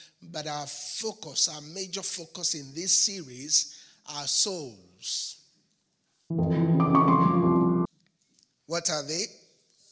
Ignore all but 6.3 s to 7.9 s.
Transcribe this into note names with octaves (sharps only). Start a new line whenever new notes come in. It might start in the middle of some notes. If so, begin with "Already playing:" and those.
Already playing: E3
F2
E3
C#3
D6
C#3 C#6
F3 C6
F3
C2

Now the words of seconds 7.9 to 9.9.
What are they?